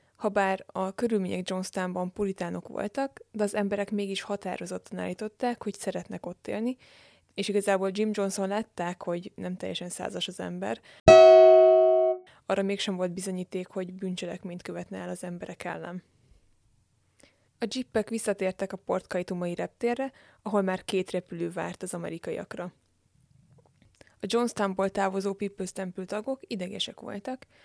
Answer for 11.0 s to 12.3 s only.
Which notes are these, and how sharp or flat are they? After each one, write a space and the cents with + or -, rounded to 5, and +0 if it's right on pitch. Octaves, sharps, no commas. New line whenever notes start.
F#4 +0 E5 -45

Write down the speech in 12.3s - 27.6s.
arra mégsem volt bizonyíték, hogy bűncselekményt követne el az emberek ellen. A jeepek visszatértek a portkaitumai reptérre, ahol már két repülő várt az amerikaiakra. A Johnstownból távozó People's Temple tagok idegesek voltak,